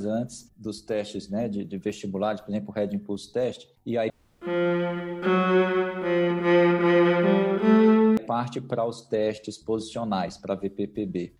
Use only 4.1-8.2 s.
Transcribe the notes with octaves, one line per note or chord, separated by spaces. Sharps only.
F3
F#3
F3
F3
F3
G3
A3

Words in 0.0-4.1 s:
antes dos testes né, de, de vestibular, por exemplo, o Red Impulse Test e aí